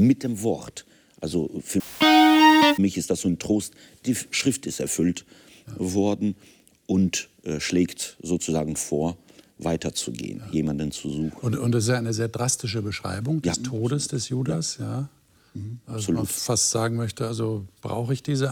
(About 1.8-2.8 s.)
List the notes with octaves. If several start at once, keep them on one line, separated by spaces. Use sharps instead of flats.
D#4 F#5
A#5
D4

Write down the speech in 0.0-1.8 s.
mit dem Wort. Also für